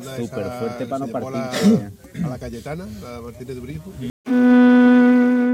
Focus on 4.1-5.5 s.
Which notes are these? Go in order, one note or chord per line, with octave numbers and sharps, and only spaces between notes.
B3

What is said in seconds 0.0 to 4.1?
súper esas fuertes para no llevó a la, a la Cayetana, la Martínez de Brijo,